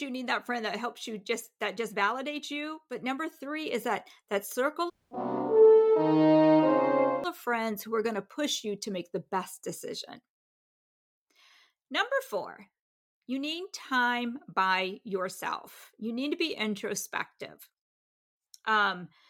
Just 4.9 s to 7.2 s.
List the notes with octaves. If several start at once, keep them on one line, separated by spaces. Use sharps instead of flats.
C3 G3 A#3 B3 D4 F#4
A4
D#3 D#4
C#3 C4 C#4 F4 C5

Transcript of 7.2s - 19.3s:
of friends who are going to push you to make the best decision. Number four, you need time by yourself. You need to be introspective. Um,